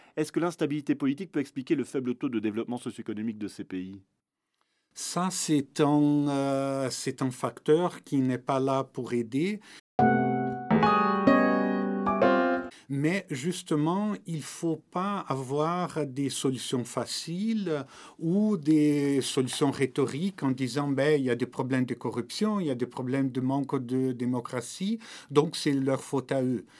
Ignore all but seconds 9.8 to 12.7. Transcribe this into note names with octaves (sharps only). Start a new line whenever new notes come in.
C3 A3 B3 F#5
E2 A3 G#4
G3 F#4 G#5 D#6
B3 C#4 C#5 D#5
E5 G#5 D6
C4 F4